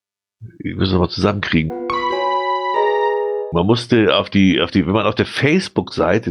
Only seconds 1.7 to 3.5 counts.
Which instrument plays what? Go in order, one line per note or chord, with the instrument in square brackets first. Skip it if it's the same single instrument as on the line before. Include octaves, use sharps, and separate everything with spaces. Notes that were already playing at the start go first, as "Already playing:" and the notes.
Already playing: [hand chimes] B3 F4 B4 F#5
[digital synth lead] C#6
B5
[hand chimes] F#4 C#5 G#5 [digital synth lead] B5
[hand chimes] G#4 B4 D#5 G#5 [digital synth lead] A#5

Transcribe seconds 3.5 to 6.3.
Man musste auf die, auf die, wenn man auf der Facebook-Seite